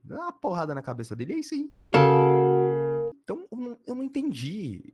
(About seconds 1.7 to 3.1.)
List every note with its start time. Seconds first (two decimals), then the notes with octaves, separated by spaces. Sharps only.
1.94 C#3 A#3 F#4 A4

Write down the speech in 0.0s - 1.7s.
Dá uma porrada na cabeça dele, é isso aí.